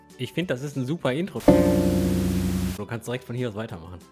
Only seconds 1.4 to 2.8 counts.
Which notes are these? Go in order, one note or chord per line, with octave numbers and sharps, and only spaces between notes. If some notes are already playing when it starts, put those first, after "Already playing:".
C2 F#2 F3 D4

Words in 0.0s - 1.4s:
Ich finde, das ist ein super Intro.